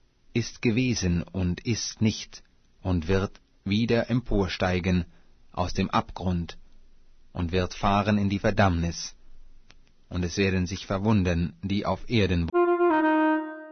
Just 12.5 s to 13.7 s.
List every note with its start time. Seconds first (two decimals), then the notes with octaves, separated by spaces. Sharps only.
12.55 F4
12.66 F4
12.79 F4
12.90 D#4
13.02 D#4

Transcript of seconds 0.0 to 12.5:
ist gewesen und ist nicht und wird wieder emporsteigen aus dem Abgrund und wird fahren in die Verdammnis. Und es werden sich verwundern, die auf Erden